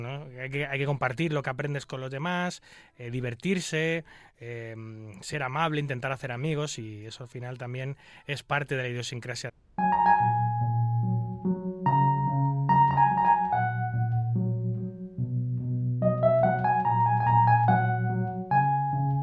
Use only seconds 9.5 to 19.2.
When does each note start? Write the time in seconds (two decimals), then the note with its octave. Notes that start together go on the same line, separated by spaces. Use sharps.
9.78 F#3 G#5
9.92 A#5
10.06 G#5
10.20 A#2
10.61 A#2
11.03 F#3
11.45 F#3
11.86 C#3 A#5
12.28 C#3
12.69 F#3 A#5
12.91 A#5
12.97 G#5
13.11 F#3
13.17 A#5
13.25 G#5
13.53 A#2 F#5
13.94 A#2
14.36 F#3
14.77 F#3
15.18 B2
15.60 B2
16.02 F#3 D#5
16.23 E5
16.43 F#3 F#5
16.64 G#5
16.85 A#2 A#5
17.06 G#5
17.20 G#5
17.27 A#2 A#5
17.47 G#5
17.68 F#3 F#5
18.10 F#3
18.51 C#3 G#5
18.93 C#3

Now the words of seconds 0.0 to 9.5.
¿no? Hay, que, hay que compartir lo que aprendes con los demás, eh, divertirse, ser amable, intentar hacer amigos y eso al final también es parte de la idiosincrasia